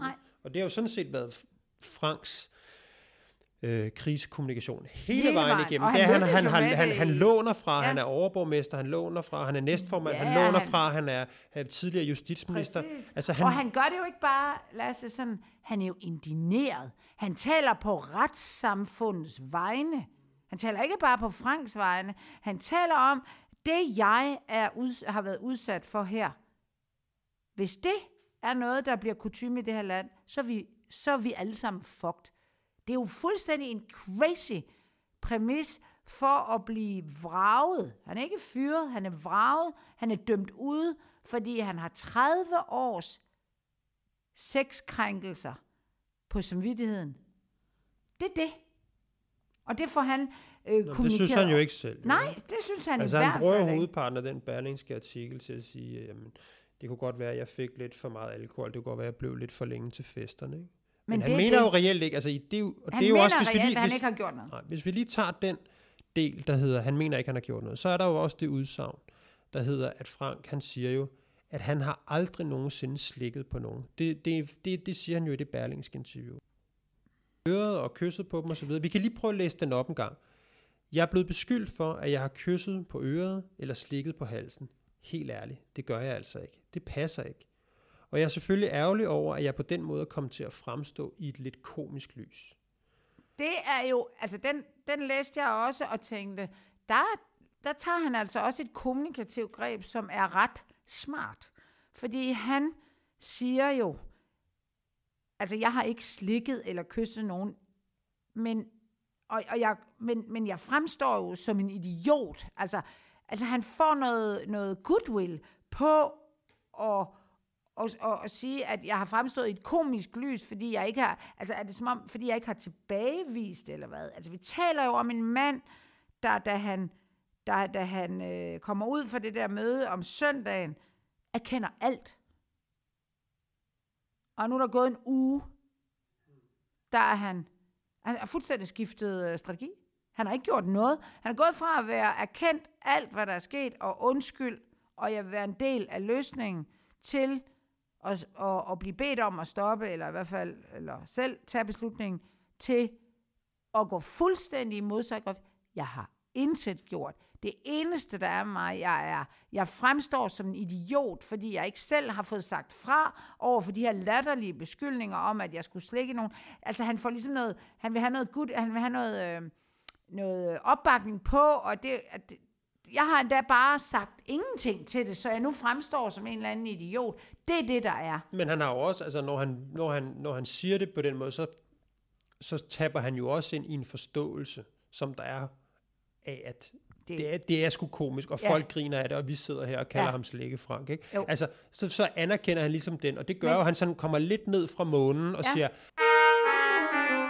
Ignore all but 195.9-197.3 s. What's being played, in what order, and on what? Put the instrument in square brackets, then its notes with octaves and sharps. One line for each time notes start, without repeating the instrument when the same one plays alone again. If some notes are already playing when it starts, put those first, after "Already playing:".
[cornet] D#4 [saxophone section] A#4
[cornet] C#4 [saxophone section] A4
[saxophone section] G4
G#4
G4
E4
D#4
[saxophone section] C#4 [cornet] D4
[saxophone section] C4